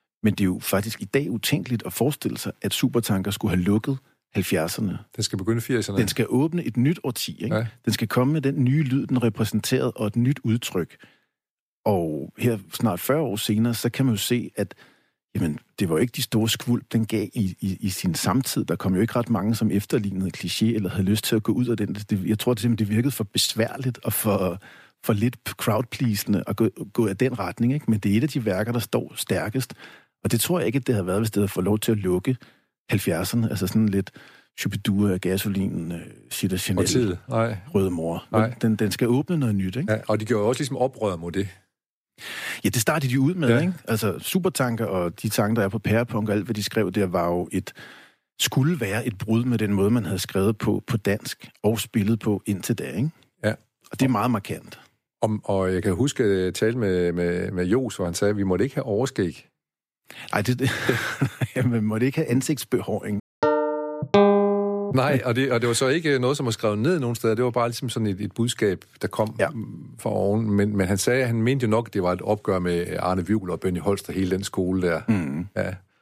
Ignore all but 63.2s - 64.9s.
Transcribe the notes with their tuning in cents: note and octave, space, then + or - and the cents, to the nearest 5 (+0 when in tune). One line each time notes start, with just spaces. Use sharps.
D4 +30 A#4 -30
G#3 -45 G4 +0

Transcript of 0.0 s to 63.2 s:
Men det er jo faktisk i dag utænkeligt at forestille sig, at Supertanker skulle have lukket 70'erne. Den skal begynde 80'erne. Den skal åbne et nyt årti. Ikke? Ja. Den skal komme med den nye lyd, den repræsenterede, og et nyt udtryk. Og her snart 40 år senere, så kan man jo se, at jamen, det var ikke de store skvulp, den gav i, i, i sin samtid. Der kom jo ikke ret mange, som efterlignede kliché, eller havde lyst til at gå ud af den. Det, jeg tror, det simpelthen det virkede for besværligt og for, for lidt crowdpleasende at gå, gå af den retning. Ikke? Men det er et af de værker, der står stærkest. Og det tror jeg ikke, det havde været, hvis det havde fået lov til at lukke 70'erne. Altså sådan lidt Shubidua, gasolin, uh, Sitter Chanel, Og tid. Nej. Røde Mor. Nej. Den, den skal åbne noget nyt, ikke? Ja, og de gjorde også ligesom oprør mod det. Ja, det startede de ud med, Ja. ja. ikke? Altså, supertanker og de tanker, der er på pærepunk og alt, hvad de skrev der, var jo et skulle være et brud med den måde, man havde skrevet på på dansk og spillet på indtil da, ikke? Ja. Og det er meget markant. Om, og jeg kan huske, at jeg talte med, med, med Jos, hvor han sagde, at vi måtte ikke have overskæg. Ej, det, det Jamen, man måtte ikke have ansigtsbehåring.